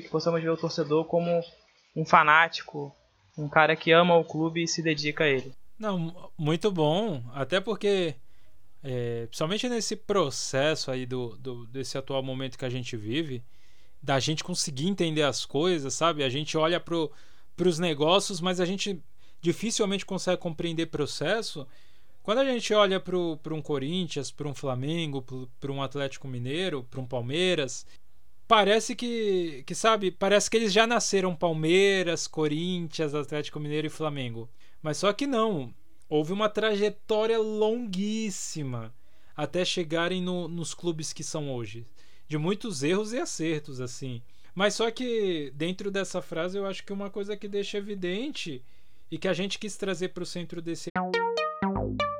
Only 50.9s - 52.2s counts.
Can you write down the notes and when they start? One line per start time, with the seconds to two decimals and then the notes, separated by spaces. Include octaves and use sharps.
50.96 F#3
51.14 A#4
51.37 D#5
51.62 G3
51.76 G#1
52.00 D5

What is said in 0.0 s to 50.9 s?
que possamos ver o torcedor como um fanático, um cara que ama o clube e se dedica a ele. Não, muito bom, até porque é, principalmente nesse processo aí do, do, desse atual momento que a gente vive, da gente conseguir entender as coisas, sabe? A gente olha pro, pros negócios, mas a gente dificilmente consegue compreender processo. Quando a gente olha para um Corinthians, para um Flamengo, para um Atlético Mineiro, para um Palmeiras, parece que, que, sabe, parece que eles já nasceram Palmeiras, Corinthians, Atlético Mineiro e Flamengo. Mas só que não. Houve uma trajetória longuíssima até chegarem no, nos clubes que são hoje de muitos erros e acertos, assim. Mas só que dentro dessa frase eu acho que uma coisa que deixa evidente e que a gente quis trazer para o centro desse